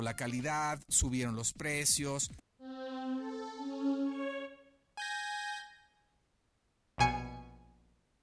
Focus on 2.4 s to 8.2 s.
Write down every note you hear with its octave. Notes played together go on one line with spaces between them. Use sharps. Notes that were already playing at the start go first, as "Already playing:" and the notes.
C4
A4
C#4
C#5
G#5 G6 A#6
A#1 B2 G#5 C#7